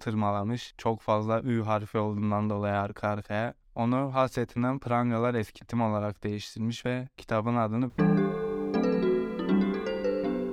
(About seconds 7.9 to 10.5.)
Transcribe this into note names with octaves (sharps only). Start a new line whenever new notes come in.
E3 G3 D4 A4
G4
F#3 A3 C4 A4
B4
A4
F#4
E4
G3 D4 F#4
G4
A4
C5
B4
F#3 B3 D4 G4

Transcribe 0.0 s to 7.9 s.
tırmalamış. Çok fazla ü harfi olduğundan dolayı arka arkaya. Onu hasretinden prangalar eskittim olarak değiştirmiş ve kitabın adını